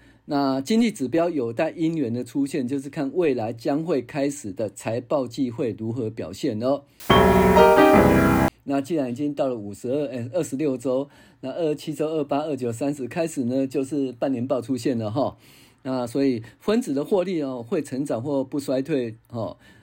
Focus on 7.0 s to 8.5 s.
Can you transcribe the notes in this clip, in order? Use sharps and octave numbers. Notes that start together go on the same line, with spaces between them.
D#1 B1 F#3 C#6 G7
G4 A#4 D#5 A#5
C#4 D#4 G4 D#5
F#1 C2 E3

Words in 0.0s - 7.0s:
那经济指标有待因缘的出现，就是看未来将会开始的财报季会如何表现哦。